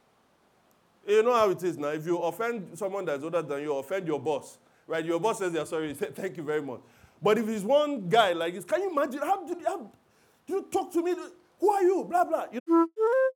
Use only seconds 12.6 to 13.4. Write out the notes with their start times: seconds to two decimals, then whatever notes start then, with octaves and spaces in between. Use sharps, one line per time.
12.68 E4
12.98 A4
13.07 A#4
13.13 C5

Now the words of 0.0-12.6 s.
You know how it is now. If you offend someone that's older than you, offend your boss, right? Your boss says they're sorry, say, thank you very much. But if it's one guy like this, can you imagine? How did, did you talk to me? Who are you? Blah, blah. You